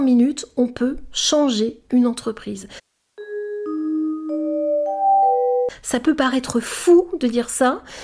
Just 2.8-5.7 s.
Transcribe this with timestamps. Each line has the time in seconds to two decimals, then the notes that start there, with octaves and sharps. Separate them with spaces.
3.18 G#4
3.66 D#4
4.29 D5
4.86 G5
5.22 B4